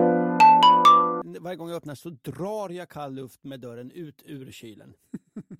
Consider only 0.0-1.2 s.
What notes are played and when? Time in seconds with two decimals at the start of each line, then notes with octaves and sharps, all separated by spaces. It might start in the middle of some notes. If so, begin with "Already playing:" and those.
Already playing: F3 B3 D4 F4 B4
0.40 A5
0.63 B5
0.85 D6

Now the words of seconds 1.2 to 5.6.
varje gång jag öppnar så drar jag kall luft med dörren ut ur kylen.